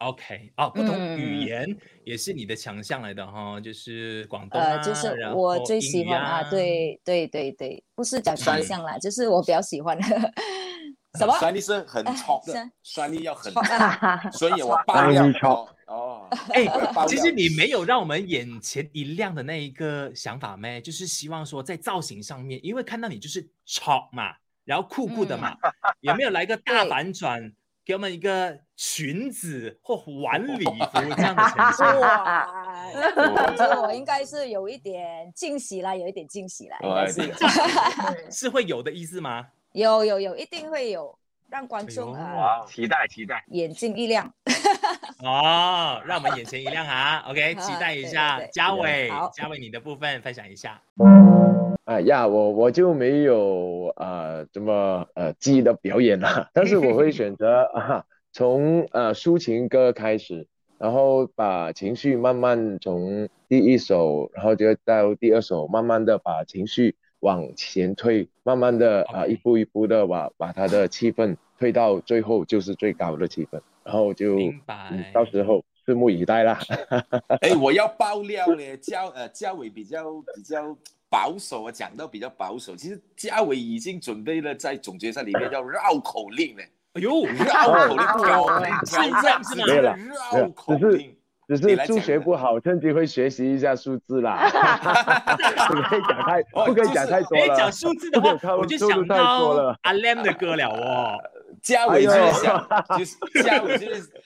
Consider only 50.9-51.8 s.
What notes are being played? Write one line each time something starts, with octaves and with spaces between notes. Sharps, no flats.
A#2 F3 G3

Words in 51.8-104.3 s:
哎呀，我我就没有啊这么呃记忆的表演了， 但是我会选择啊从呃抒情歌开始，然后把情绪慢慢从第一首，然后就到第二首，慢慢的把情绪往前推，慢慢的啊一步一步的把把他的气氛推到最后就是最高的气氛，然后就到时候拭目以待啦。哎，我要爆料嘞， 焦呃焦伟比较比较。保守啊，讲到比较保守，其实嘉伟已经准备了在总决赛里面要绕口令了。哎呦，绕口令，是这样子吗？绕口令。只是数学不好，趁机会学习一下数字啦。不可以讲太，不可以讲太多了。讲数字的话，我就想到阿 Lam 的歌了哦。嘉伟就是想，就是嘉伟就是